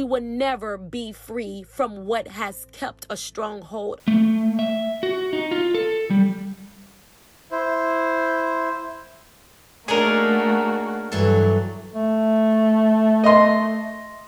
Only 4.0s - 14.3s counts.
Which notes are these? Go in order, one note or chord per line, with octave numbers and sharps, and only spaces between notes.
A3
E5
F#4
D#4
F4
A4
G3
E4 C5
A3 A#3 D4 D#4 F#4 G#4 A#4 C#5
G2 E3 F#3 A4
A3
D#5 C6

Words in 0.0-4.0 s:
will never be free from what has kept a stronghold